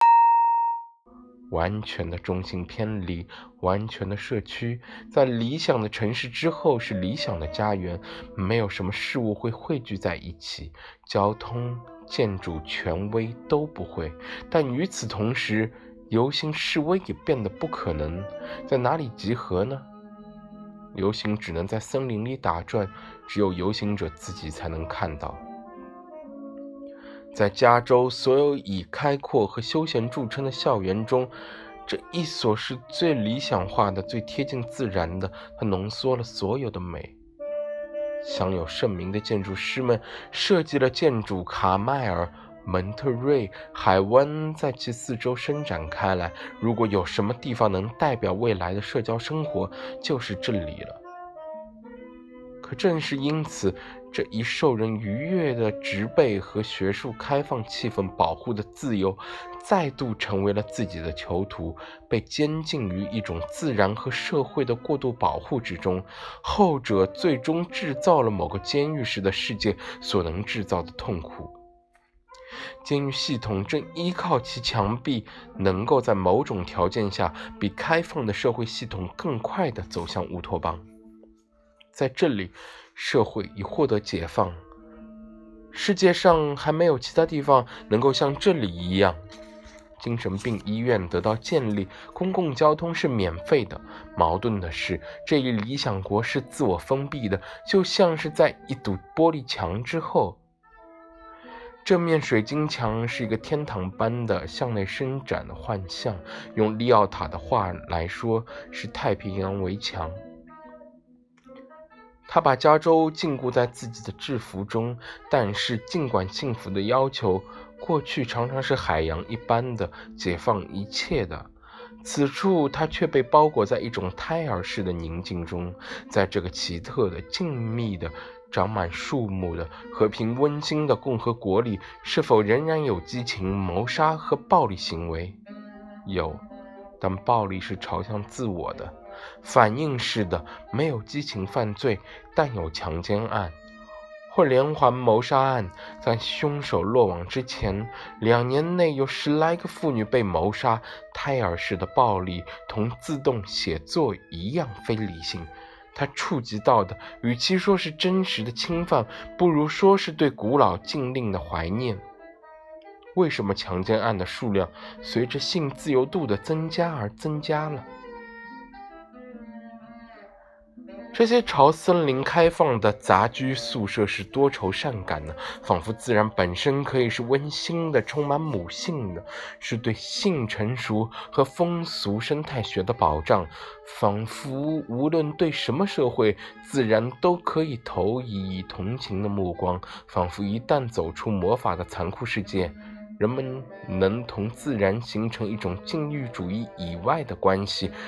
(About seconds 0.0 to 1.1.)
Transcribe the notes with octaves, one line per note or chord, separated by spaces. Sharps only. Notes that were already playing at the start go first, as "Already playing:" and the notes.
A#5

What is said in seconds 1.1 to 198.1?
完全的中心偏离，完全的社区，在理想的城市之后是理想的家园。没有什么事物会汇聚在一起，交通、建筑、权威都不会。但与此同时，游行示威也变得不可能。在哪里集合呢？游行只能在森林里打转，只有游行者自己才能看到。在加州所有以开阔和休闲著称的校园中，这一所是最理想化的、最贴近自然的。它浓缩了所有的美。享有盛名的建筑师们设计了建筑，卡迈尔、蒙特瑞、海湾在其四周伸展开来。如果有什么地方能代表未来的社交生活，就是这里了。正是因此，这一受人愉悦的植被和学术开放气氛保护的自由，再度成为了自己的囚徒，被监禁于一种自然和社会的过度保护之中。后者最终制造了某个监狱式的世界所能制造的痛苦。监狱系统正依靠其墙壁，能够在某种条件下，比开放的社会系统更快地走向乌托邦。在这里，社会已获得解放。世界上还没有其他地方能够像这里一样，精神病医院得到建立，公共交通是免费的。矛盾的是，这一理想国是自我封闭的，就像是在一堵玻璃墙之后。这面水晶墙是一个天堂般的向内伸展的幻象，用利奥塔的话来说，是太平洋围墙。他把加州禁锢在自己的制服中，但是尽管幸福的要求过去常常是海洋一般的解放一切的，此处他却被包裹在一种胎儿式的宁静中。在这个奇特的、静谧的、长满树木的、和平温馨的共和国里，是否仍然有激情、谋杀和暴力行为？有，但暴力是朝向自我的。反应式的，没有激情犯罪，但有强奸案或连环谋杀案。在凶手落网之前，两年内有十来个妇女被谋杀。胎儿式的暴力同自动写作一样非理性。它触及到的，与其说是真实的侵犯，不如说是对古老禁令的怀念。为什么强奸案的数量随着性自由度的增加而增加了？这些朝森林开放的杂居宿舍是多愁善感的，仿佛自然本身可以是温馨的、充满母性的，是对性成熟和风俗生态学的保障。仿佛无论对什么社会，自然都可以投以同情的目光。仿佛一旦走出魔法的残酷世界。人们能同自然形成一种禁欲主义以外的关系，